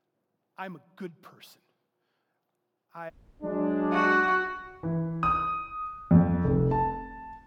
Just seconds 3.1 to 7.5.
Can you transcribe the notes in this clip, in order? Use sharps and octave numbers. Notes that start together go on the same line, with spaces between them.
F#3 G#3 D4
F#4
E3
D#6
F2
F1
A5